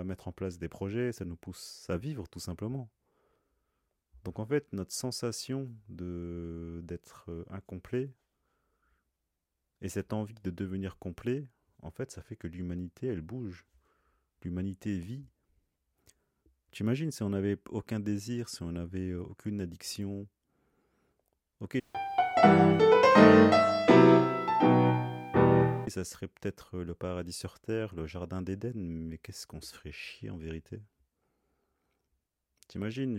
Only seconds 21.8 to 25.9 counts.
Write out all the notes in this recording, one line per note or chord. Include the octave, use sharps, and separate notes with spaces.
G5
F#5
E5
G2 E3 G3 F#5
A4
B4
C5
G2 D#3 A3 D#5
E5
C3 F#3 B3 E4
A5
B2 F#3 B3 D#4 G5
E2 B2 G3 B3